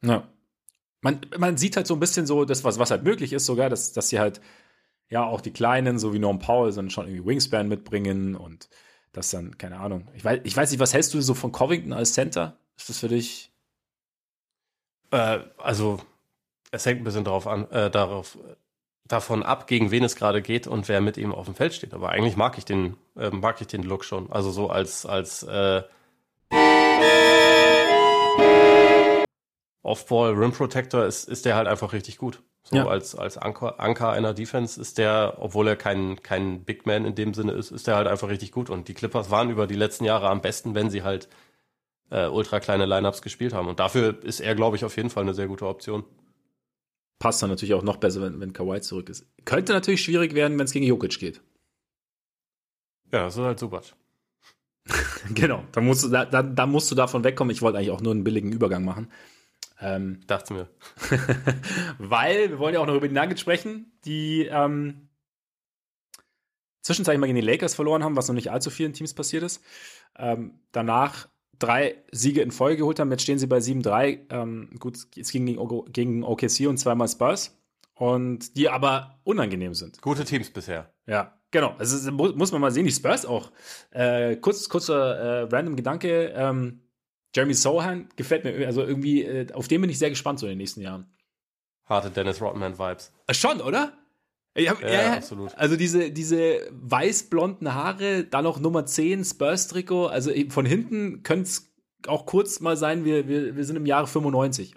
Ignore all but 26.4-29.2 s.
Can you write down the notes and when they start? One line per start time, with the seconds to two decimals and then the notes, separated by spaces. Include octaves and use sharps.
26.52 D#4 G4 A#4 F#5 A5 B5
26.99 E4 A#4 D#5 A5 G#6 A6
27.87 G#4 F5 B5
28.37 D#4 E4 G#4 D5 D#5 F5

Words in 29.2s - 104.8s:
Off-Ball Rim Protector ist, ist der halt einfach richtig gut. So ja. als, als Anker, Anker einer Defense ist der, obwohl er kein, kein Big Man in dem Sinne ist, ist der halt einfach richtig gut. Und die Clippers waren über die letzten Jahre am besten, wenn sie halt äh, ultra kleine Lineups gespielt haben. Und dafür ist er, glaube ich, auf jeden Fall eine sehr gute Option. Passt dann natürlich auch noch besser, wenn, wenn Kawhi zurück ist. Könnte natürlich schwierig werden, wenn es gegen Jokic geht. Ja, das ist halt super. genau, da musst, du, da, da musst du davon wegkommen. Ich wollte eigentlich auch nur einen billigen Übergang machen. Ähm, Dachte mir. weil wir wollen ja auch noch über die Nuggets sprechen, die ähm, zwischenzeitlich mal gegen die Lakers verloren haben, was noch nicht allzu vielen Teams passiert ist. Ähm, danach drei Siege in Folge geholt haben. Jetzt stehen sie bei 7-3. Ähm, gut, es ging gegen, gegen OKC und zweimal Spurs. Und die aber unangenehm sind. Gute Teams bisher. Ja, genau. Also muss man mal sehen, die Spurs auch. Äh, kurz, kurzer äh, random Gedanke. Ähm, Jeremy Sohan gefällt mir, also irgendwie, äh, auf den bin ich sehr gespannt so in den nächsten Jahren. Harte Dennis Rodman-Vibes. Äh, schon, oder? Ja, ja, ja, absolut. Also diese, diese weiß-blonden Haare, dann noch Nummer 10, Spurs-Trikot, also von hinten könnte es auch kurz mal sein, wir, wir, wir sind im Jahre 95.